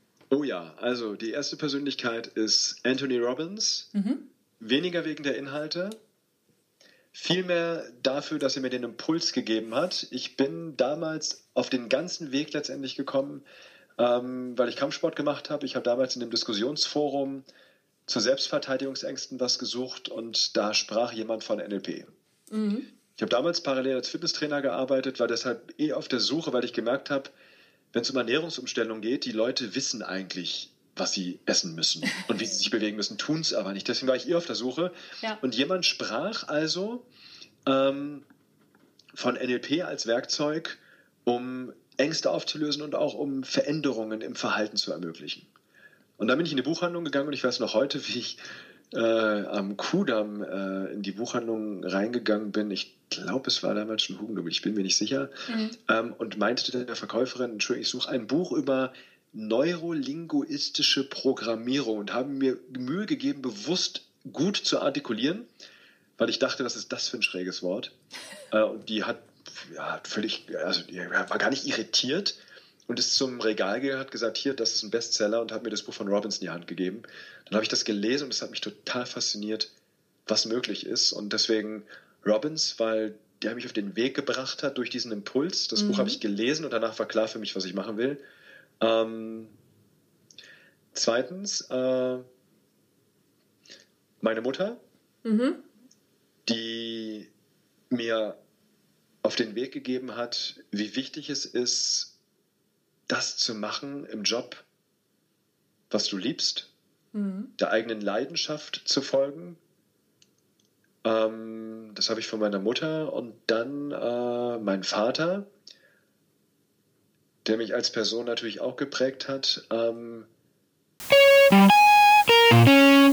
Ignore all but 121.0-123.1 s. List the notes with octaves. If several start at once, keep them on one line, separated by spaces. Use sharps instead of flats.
C#5
G3
G#5
A#4
A#2
C#4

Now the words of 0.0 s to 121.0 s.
Oh ja, also die erste Persönlichkeit ist Anthony Robbins. Mhm. Weniger wegen der Inhalte, vielmehr dafür, dass er mir den Impuls gegeben hat. Ich bin damals auf den ganzen Weg letztendlich gekommen, ähm, weil ich Kampfsport gemacht habe. Ich habe damals in dem Diskussionsforum zu Selbstverteidigungsängsten was gesucht und da sprach jemand von NLP. Mhm. Ich habe damals parallel als Fitnesstrainer gearbeitet, war deshalb eh auf der Suche, weil ich gemerkt habe, wenn es um Ernährungsumstellung geht, die Leute wissen eigentlich, was sie essen müssen und wie sie sich bewegen müssen, tun es aber nicht. Deswegen war ich eher auf der Suche. Ja. Und jemand sprach also ähm, von NLP als Werkzeug, um Ängste aufzulösen und auch um Veränderungen im Verhalten zu ermöglichen. Und dann bin ich in die Buchhandlung gegangen und ich weiß noch heute, wie ich äh, am Kudamm äh, in die Buchhandlung reingegangen bin. Ich glaube, es war damals schon Hugendubel, ich bin mir nicht sicher. Mhm. Ähm, und meinte der Verkäuferin, Entschuldigung, ich suche ein Buch über neurolinguistische Programmierung und habe mir Mühe gegeben, bewusst gut zu artikulieren, weil ich dachte, was ist das für ein schräges Wort? Äh, und die hat ja, völlig, also die war gar nicht irritiert und ist zum Regal gegangen, hat gesagt, hier, das ist ein Bestseller und hat mir das Buch von Robbins in die Hand gegeben. Dann habe ich das gelesen und es hat mich total fasziniert, was möglich ist. Und deswegen Robbins, weil der mich auf den Weg gebracht hat durch diesen Impuls. Das Mhm. Buch habe ich gelesen und danach war klar für mich, was ich machen will. Ähm, zweitens, äh, meine Mutter, Mhm. die mir auf den Weg gegeben hat, wie wichtig es ist, das zu machen im Job, was du liebst, Mhm. der eigenen Leidenschaft zu folgen. Ähm, das habe ich von meiner Mutter und dann äh, mein Vater, der mich als Person natürlich auch geprägt hat, ähm,